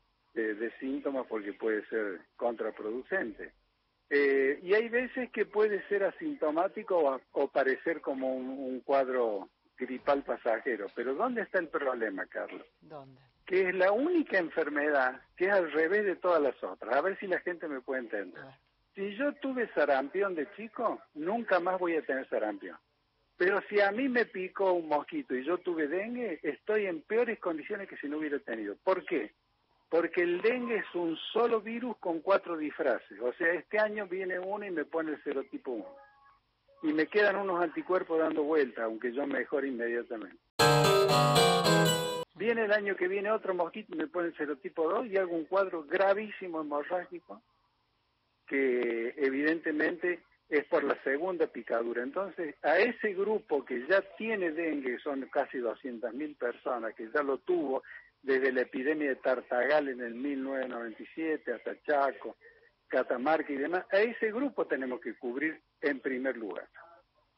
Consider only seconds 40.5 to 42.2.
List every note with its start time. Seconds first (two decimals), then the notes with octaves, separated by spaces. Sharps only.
40.59 D3 D#4 A4 A#4 C5 G#5
40.84 G3 D#4 A4
41.09 D3 B3 C#4
41.35 F3 F#4 A#4 D5 G5
41.64 E3 G#3 C5
41.85 B4 B5